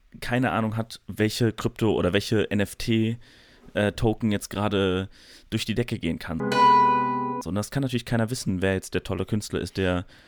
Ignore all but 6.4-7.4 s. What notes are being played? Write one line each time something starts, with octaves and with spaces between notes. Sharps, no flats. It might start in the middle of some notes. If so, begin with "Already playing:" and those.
Already playing: C3 G#3 B3
B4